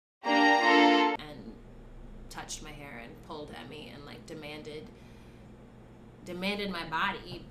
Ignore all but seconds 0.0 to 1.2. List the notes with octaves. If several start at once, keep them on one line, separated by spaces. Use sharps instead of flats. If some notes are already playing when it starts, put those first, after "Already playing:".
A#3 D4 G4 A#5
A#3 D4 F4 A4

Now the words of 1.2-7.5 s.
and touched my hair and pulled at me and like demanded demanded my body